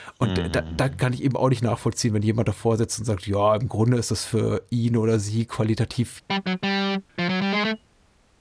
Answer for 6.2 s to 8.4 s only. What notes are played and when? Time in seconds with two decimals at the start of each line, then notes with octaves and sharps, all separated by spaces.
6.30 G3
6.47 F#3
6.63 G3
7.19 F3
7.29 F#3
7.42 G3
7.53 G#3
7.65 A3